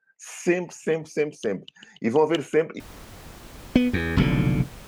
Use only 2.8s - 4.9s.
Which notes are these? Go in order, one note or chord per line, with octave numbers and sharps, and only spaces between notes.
B3
E2
F1 B1 A#2 D3